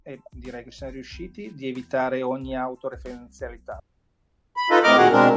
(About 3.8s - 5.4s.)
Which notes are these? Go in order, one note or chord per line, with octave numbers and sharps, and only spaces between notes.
B5
D#4 F4 A4 B4 D#5
A2 C3 A#4 D#5 D6 F6
A#2 D#3 F#4 G#4 F#5
B2 G#3 C4 D4 A#4